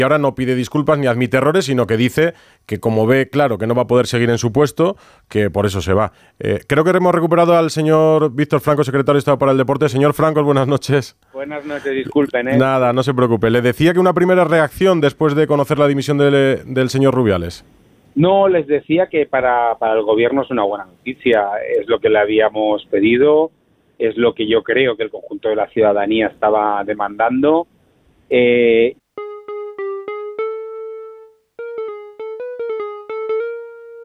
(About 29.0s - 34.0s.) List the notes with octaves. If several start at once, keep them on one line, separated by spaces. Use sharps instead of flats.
G#4
G#4
G4
G#4
A4
A#4
A4
G#4
A4
B4
A#4
A4
G#4
A4
A4
A#4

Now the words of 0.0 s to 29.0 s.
ahora no pide disculpas ni admite errores, sino que dice que como ve claro que no va a poder seguir en su puesto, que por eso se va. Eh, creo que hemos recuperado al señor Víctor Franco, secretario de Estado para el Deporte. Señor Franco, buenas noches. Buenas noches, disculpen. ¿eh? Nada, no se preocupe. Le decía que una primera reacción después de conocer la dimisión del señor Rubiales. No, les decía que para, para el gobierno es una buena noticia, es lo que le habíamos pedido, es lo que yo creo que el conjunto de la ciudadanía estaba demandando. Eh,